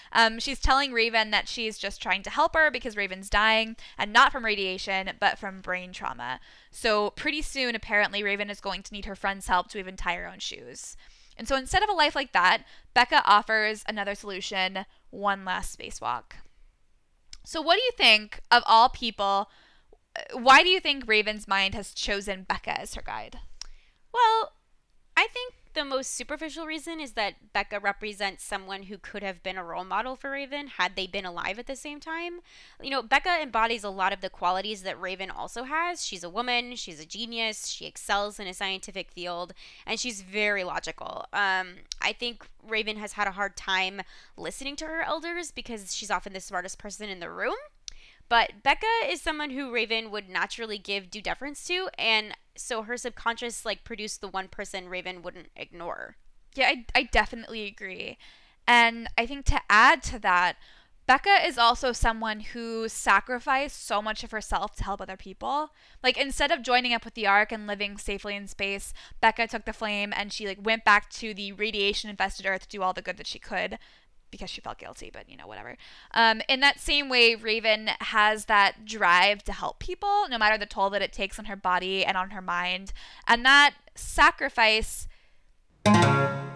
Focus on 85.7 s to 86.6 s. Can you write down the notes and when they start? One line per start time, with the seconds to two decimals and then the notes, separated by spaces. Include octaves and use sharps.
85.86 G#3
85.94 F3
86.02 C#3